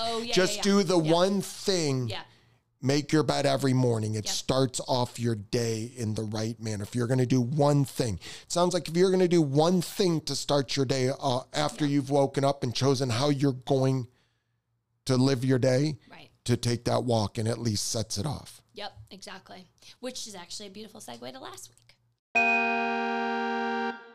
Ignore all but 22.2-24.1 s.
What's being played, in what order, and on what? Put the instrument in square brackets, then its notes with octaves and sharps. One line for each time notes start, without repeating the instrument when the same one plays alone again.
[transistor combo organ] A#3 G4 [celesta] F5 D#7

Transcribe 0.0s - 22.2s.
Oh, yeah, Just yeah, do the one thing. Yeah. Make your bed every morning. It starts off your day in the right manner. If you're going to do one thing, it sounds like if you're going to do one thing to start your day uh, after you've woken up and chosen how you're going to live your day, Right. to take that walk and at least sets it off. Yep, exactly. Which is actually a beautiful segue to last week.